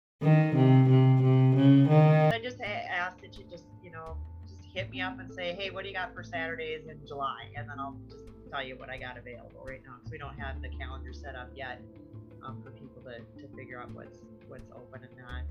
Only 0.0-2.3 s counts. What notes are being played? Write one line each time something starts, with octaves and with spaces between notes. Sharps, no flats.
D#3
C3
C3
C3
C#3
D#3